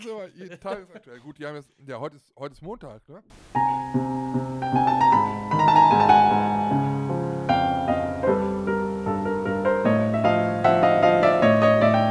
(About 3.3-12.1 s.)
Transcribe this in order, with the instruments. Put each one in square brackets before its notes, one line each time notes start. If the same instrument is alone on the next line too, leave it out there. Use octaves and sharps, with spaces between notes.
[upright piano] C3 G#5 A#5
C3
C3
G5
C3 G#5
A5
A#5
G#2 A5 B5
D#3 B5
A#5
A5
G#5 A#5
G#2 G#5
A5
F#5 G#5
G#2
C#3
F3
F2 F5 G5
F2 D#5 F5
C5
G3 A4 B4
G3 A#4
G2 A4
A#4
G2 A#4
A#4 C5
A2 C#5 D#5
E5
F3 D#5 F5
F3 E5 F#5
D#5 F5
F3 D#5 F5
D5 E5
A2 C#5 D#5
C#5 D#5
A2 D5 E5
G5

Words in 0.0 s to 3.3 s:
Jeden Tag ist aktuell. Gut, die haben jetzt, ja, heute ist, heute ist Montag, ne?